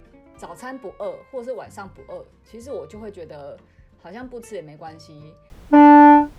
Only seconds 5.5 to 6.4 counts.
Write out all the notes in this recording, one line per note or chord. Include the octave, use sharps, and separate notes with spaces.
D4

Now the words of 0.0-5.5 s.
早餐不饿，或是晚上不饿，其实我就会觉得好像不吃也没关系。